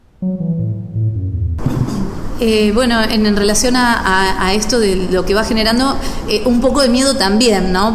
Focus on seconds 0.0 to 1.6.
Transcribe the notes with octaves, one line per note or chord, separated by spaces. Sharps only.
F#3
E3
A2
A2
F#2
E2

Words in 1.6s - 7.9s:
eh, bueno, en, relación a, esto de lo que va generando, eh, un poco de miedo también, ¿no?